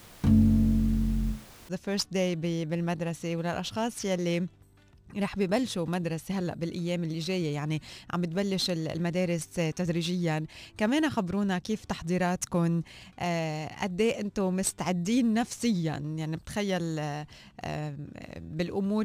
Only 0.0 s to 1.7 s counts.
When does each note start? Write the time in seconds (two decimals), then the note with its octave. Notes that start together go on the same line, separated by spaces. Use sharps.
0.24 F#1 A3